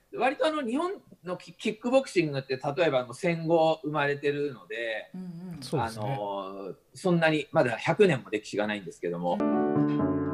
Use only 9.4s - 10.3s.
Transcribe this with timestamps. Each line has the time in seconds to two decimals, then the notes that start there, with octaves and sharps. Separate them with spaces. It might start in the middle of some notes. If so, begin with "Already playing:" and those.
Already playing: A3 D4 F#4
9.53 F#4
9.75 D3
9.99 F#2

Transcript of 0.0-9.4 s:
割とあの日本のキキックボクシングって例えばあの戦後生まれてるのでうんうん。あそうですね。のそんなにまだ100年も歴史がないんですけども、うん。